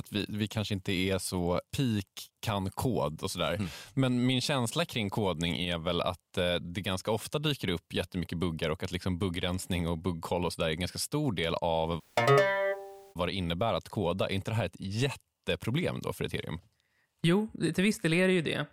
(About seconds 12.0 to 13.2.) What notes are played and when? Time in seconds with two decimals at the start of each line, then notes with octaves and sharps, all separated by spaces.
12.17 A#2
12.27 C#3
12.38 G3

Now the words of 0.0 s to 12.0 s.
att vi, vi kanske inte är så peak kan kod och sådär. Mm. Men min känsla kring kodning är väl att eh, det ganska ofta dyker upp jättemycket buggar och att liksom buggrensning och buggkoll och sådär är en ganska stor del av